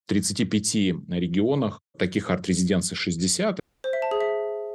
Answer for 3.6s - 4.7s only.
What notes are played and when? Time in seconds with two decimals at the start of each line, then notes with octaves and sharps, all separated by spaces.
3.84 C5
3.93 E5
4.02 A5
4.11 G#4
4.21 E5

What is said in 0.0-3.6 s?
В 35 регионах таких арт-резиденций 60.